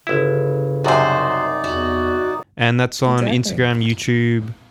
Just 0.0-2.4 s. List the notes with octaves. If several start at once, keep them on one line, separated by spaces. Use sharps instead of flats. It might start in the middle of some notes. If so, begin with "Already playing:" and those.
G1 C#3 E4
C2 F#2 C3 D#4 F#4 C5 D5
E2 F#4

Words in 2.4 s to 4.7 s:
And that's on Exactly. Instagram, YouTube,